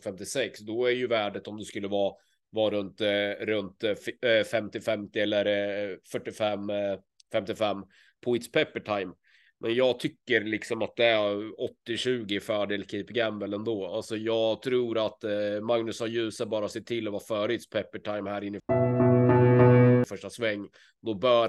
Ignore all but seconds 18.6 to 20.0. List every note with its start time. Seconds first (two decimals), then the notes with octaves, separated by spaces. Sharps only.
18.69 B2 E5
19.00 B2
19.29 B2
19.59 B2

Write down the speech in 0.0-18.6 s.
56. Då är ju värdet om det skulle vara, vara runt, eh, runt 50-50 eh, eh eller eh, 45-55 eh, på It's Pepper Time. Men jag tycker liksom att det är 80-20 fördel Keep Gamble ändå. Alltså jag tror att eh, Magnus har ljuset bara se till att vara före Pepper Time här inne i